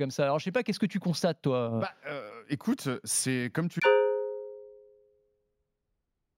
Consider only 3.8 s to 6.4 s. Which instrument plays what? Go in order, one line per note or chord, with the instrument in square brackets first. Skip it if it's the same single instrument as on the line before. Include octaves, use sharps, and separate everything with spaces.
[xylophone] G#4 C5 A#5 F#6 A6 D7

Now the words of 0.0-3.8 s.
comme ça. Alors je sais pas, qu'est-ce que tu constates toi Bah, euh, écoute, c'est comme tu